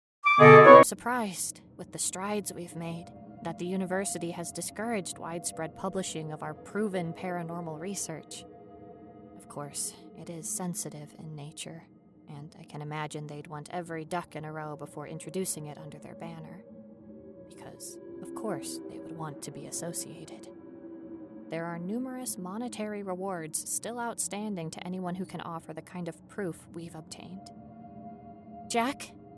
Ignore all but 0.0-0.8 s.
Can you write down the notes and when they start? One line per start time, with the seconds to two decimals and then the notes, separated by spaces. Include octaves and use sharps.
0.25 D6
0.39 B2 D3 B3 G#4 A4 D#5
0.65 C4 E4 B4 C#5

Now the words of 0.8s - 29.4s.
surprised, with the strides we've made, that the university has discouraged widespread publishing of our proven paranormal research. Of course, it is sensitive in nature, and I can imagine they'd want every duck in a row before introducing it under their banner. Because, of course, they would want to be associated. There are numerous monetary rewards still outstanding to anyone who can offer the kind of proof we've obtained. Jack,